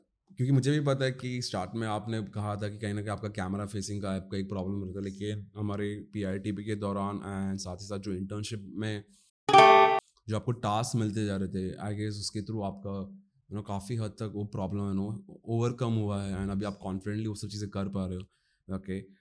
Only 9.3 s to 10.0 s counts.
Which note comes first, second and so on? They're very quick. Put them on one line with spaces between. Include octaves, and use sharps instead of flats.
G#4 G4 A3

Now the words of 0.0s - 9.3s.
क्योंकि मुझे भी पता है कि स्टार्ट में आपने कहा था कि कहीं ना कहीं आपका कैमरा फेसिंग का आपका एक प्रॉब्लम रहता है। लेकिन हमारे पी के दौरान एंड साथ ही साथ जो इंटर्नशिप में